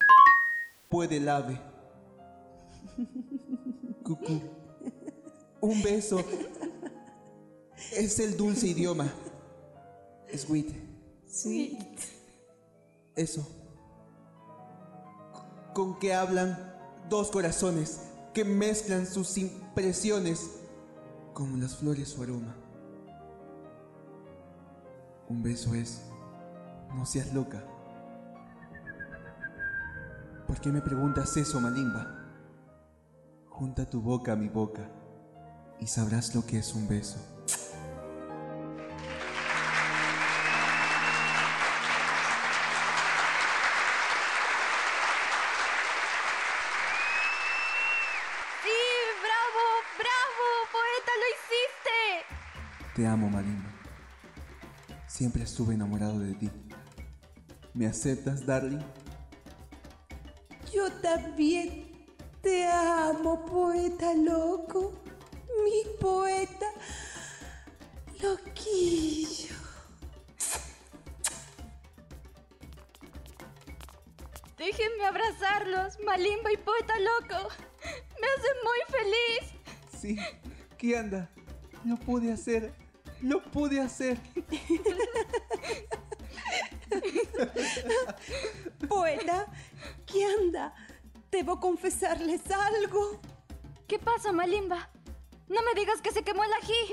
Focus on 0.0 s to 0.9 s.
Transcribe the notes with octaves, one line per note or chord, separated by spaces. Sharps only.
G#6
C6
C#6
A#6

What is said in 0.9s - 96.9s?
puede el ave. Cucú. Un beso Es el dulce idioma. Sweet. Sí. Eso. Con que hablan dos corazones que mezclan sus impresiones como las flores su aroma. Un beso es, no seas loca. ¿Por qué me preguntas eso, Malimba? Junta tu boca a mi boca y sabrás lo que es un beso. Te amo, Malimba. Siempre estuve enamorado de ti. ¿Me aceptas, darling? Yo también te amo, poeta loco. Mi poeta loquillo. Déjenme abrazarlos, Malimba y Poeta Loco. Me hacen muy feliz. Sí. ¿Qué anda? Lo pude hacer. Lo pude hacer. Poeta, ¿qué anda? Debo confesarles algo. ¿Qué pasa, Malimba? No me digas que se quemó el ají.